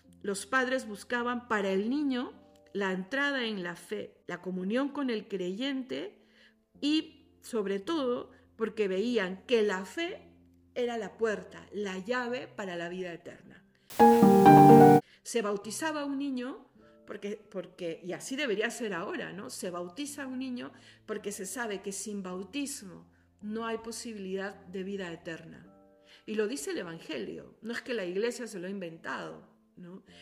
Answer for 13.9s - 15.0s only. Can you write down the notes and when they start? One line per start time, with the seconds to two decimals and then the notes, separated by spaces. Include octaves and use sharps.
14.00 A#3 G#5
14.22 G3
14.46 D3 G5
14.57 G5
14.69 A#3
14.80 F#5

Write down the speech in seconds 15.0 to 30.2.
Se bautizaba un niño porque, porque, y así debería ser ahora, ¿no? Se bautiza un niño porque se sabe que sin bautismo no hay posibilidad de vida eterna. Y lo dice el Evangelio, no es que la iglesia se lo ha inventado, ¿no?